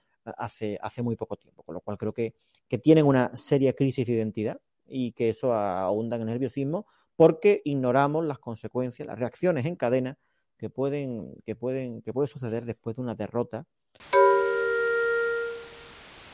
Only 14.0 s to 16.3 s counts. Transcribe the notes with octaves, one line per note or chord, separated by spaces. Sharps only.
G4 A#4 C#5 B5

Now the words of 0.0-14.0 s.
hace, hace muy poco tiempo, con lo cual creo que, que tienen una seria crisis de identidad y que eso ahonda en el nerviosismo porque ignoramos las consecuencias, las reacciones en cadena que pueden, que pueden, que puede suceder después de una derrota